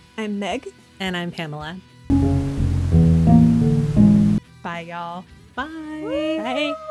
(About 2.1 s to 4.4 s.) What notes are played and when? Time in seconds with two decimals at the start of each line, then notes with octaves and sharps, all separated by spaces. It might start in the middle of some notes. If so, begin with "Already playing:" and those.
Already playing: F1 C#4
2.22 C#3
2.57 F1
2.92 E2
3.27 A1 A#3
3.61 D3
3.96 A1 G#3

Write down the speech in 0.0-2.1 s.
I'm Meg. And I'm Pamela.